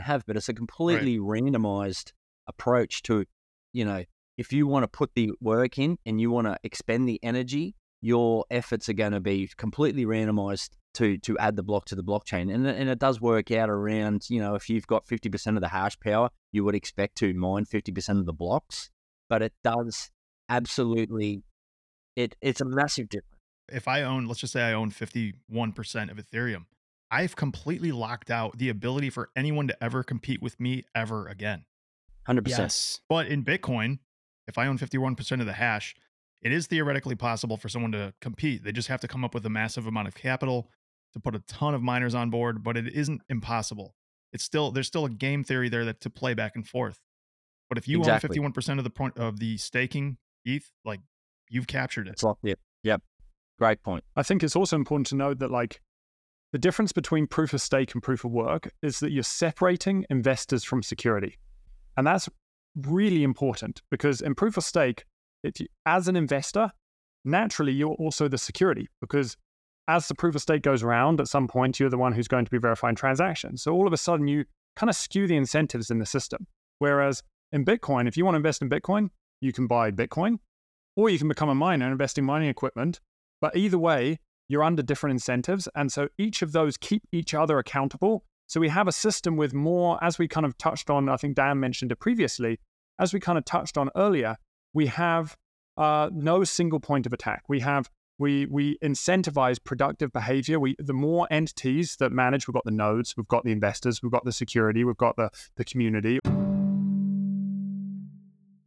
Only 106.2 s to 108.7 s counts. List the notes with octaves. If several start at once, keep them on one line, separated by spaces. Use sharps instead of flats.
D3 G3